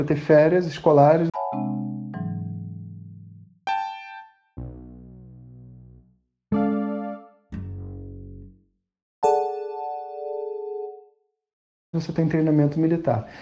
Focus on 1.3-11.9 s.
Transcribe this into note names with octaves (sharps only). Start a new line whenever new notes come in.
C#5 E5 F#5 G#5 A5 B5
C3 G#3 C4 D4
G#2 E3 F#3
G5 A5
B1
G#3 C#4 A4 D5 F5
F#1 F#3
G#4 A4 D5 F#5 A5